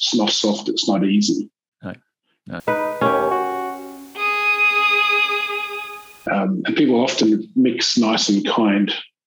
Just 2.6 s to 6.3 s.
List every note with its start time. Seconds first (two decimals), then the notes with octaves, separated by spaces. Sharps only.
2.68 D#4 B4
3.01 D#2 C#4 G4
3.31 F#4
4.17 G#4 D#6